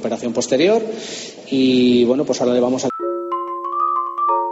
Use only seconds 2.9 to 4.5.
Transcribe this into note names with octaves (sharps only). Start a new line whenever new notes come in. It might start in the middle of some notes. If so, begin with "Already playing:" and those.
Already playing: E6
F4 G#4 C#5
C6
C6
C#6
D6
D#6
D6
C6
C#6
D6
F4 A4 C#5 A#5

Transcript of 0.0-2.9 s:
operación posterior. Y bueno, pues ahora le vamos a